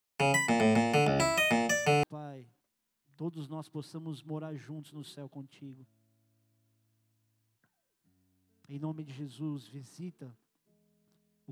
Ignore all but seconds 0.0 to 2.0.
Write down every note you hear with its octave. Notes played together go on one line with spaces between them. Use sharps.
C#3
B5
A#2
A2
A#2
D3
C#2
E4
D#5
A#2
D5
D3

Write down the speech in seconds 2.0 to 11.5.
Pai, todos nós possamos morar juntos no céu contigo. Em nome de Jesus, visita o